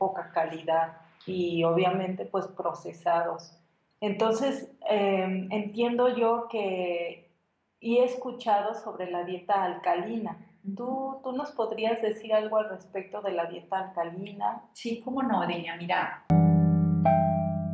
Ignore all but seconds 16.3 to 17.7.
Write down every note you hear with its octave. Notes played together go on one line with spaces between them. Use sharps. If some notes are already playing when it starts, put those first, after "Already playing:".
Already playing: F#2 E3 G3 D4 D5 F#5
E5 G5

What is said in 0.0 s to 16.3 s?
poca calidad y obviamente pues procesados. Entonces, em, entiendo yo que, y he escuchado sobre la dieta alcalina. ¿Tú, ¿Tú nos podrías decir algo al respecto de la dieta alcalina? Sí, cómo no, Deña. Mira,